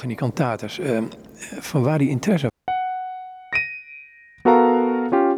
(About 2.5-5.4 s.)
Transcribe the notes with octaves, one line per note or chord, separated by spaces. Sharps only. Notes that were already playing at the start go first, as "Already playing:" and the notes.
F#5
A#6 D7 D#7
B3 F#4 A4 A#4 F5 A#5
C#4 F4 G4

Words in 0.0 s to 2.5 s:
en die cantates. Um, van waar die interesse